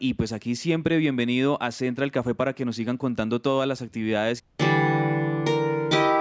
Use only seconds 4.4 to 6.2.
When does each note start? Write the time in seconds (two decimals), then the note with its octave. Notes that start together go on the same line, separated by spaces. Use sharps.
4.59 D3 E3 G3
5.46 A#4
5.91 E4 G4 D#5 D6